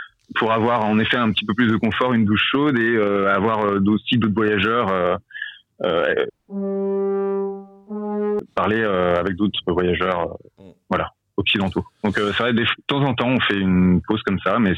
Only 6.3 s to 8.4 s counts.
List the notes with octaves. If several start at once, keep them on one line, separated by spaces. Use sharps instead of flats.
G3
G#3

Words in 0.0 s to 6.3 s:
pour avoir en effet un petit peu plus de confort, une douche chaude et euh, avoir euh, aussi d'autres voyageurs, euh,